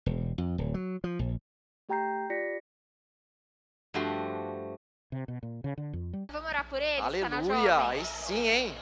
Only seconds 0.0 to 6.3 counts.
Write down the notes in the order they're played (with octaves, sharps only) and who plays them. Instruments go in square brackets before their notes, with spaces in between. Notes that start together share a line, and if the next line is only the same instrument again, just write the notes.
[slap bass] E1
F2
D1
F#3
F3
A#1
[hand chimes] A3 G4 G5 A#5 G6 C7
F4 G4 D5 A#6 B6 C#7
[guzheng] G2 F3 A3 F#4 G4 C6
[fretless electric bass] C3
B2
A#2
C#3
D3
F2
G3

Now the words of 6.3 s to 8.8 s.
Vamos orar por eles, canal Aleluia! Aí sim, hein?